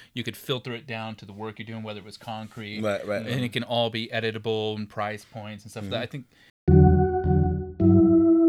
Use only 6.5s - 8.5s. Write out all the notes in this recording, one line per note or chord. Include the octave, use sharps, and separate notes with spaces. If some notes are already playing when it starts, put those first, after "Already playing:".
E2 D3 F#3 F#4
E2 D3 F#3
G2 F#3 E4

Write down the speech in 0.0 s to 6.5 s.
You could filter it down to the work you're doing, whether it was concrete, Right, right. and it can all be editable and price points and stuff. like that I think